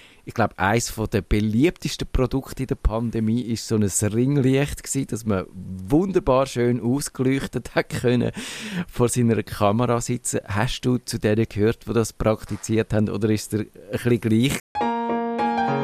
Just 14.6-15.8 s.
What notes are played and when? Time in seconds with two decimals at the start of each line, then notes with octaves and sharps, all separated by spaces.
14.75 G#5
14.81 A#3 A#5
15.09 A#3
15.39 A#3 G#5
15.58 G5
15.68 C#3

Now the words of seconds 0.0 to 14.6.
ich glaube, eines der beliebtesten Produkte in der Pandemie ist so ein Ringlicht gewesen, dass man wunderbar schön ausgeleuchtet hat können vor seiner Kamera sitzen. Hast du zu denen gehört, die das praktiziert haben, oder ist es ein bisschen gleich